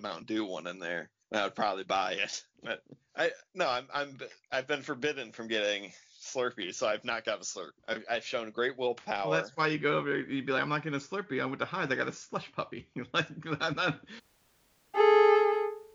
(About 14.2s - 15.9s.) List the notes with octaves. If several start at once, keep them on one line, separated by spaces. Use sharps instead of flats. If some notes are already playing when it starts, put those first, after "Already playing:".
G#4 A4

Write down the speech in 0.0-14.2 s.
Mountain Dew one in there. And I would probably buy it. But I no, I'm I'm I've been forbidden from getting Slurpee, so I've not got a Slurp. I've, I've shown great willpower. Well, that's why you go over. You'd be like, I'm not getting a Slurpee. I went to High's. I got a slush puppy. like, I'm not.